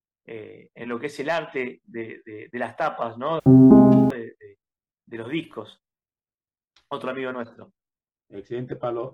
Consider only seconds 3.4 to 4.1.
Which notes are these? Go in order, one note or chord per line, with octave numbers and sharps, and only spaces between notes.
C3
G#3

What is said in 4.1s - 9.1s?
De, de- de los discos. Otro amigo nuestro. Excelente, Pablo.